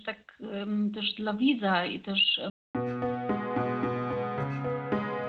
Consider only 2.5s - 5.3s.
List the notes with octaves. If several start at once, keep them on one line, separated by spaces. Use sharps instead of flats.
B2
B3
G#3
B2
B2
B3
C#3
B3
G#3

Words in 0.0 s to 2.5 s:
tak też dla widza i też